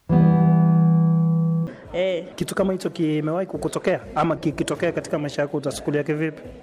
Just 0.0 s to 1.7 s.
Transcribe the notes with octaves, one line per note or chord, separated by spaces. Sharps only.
E3 G3 B3